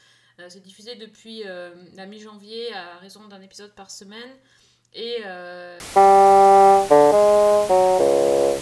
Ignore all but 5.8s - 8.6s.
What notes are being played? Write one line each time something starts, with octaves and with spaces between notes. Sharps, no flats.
G3
D3
G#3
F#3
C#2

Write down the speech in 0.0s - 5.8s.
C'est diffusé depuis la mi-janvier à raison d'un épisode par semaine. Et